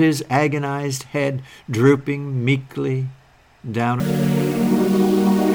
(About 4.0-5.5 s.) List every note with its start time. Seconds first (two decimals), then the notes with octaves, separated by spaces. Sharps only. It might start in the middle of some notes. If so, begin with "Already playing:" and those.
Already playing: D3 F#3 A#3
4.42 G3 A#3 D#4 F#4